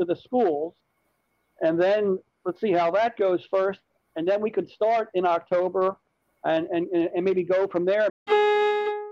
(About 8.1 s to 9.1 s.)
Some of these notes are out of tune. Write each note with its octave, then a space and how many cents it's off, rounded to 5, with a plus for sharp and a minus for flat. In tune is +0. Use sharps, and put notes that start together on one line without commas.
G#4 +10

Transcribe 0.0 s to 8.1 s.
to the schools, and then let's see how that goes first, and then we could start in October and, and, and maybe go from there.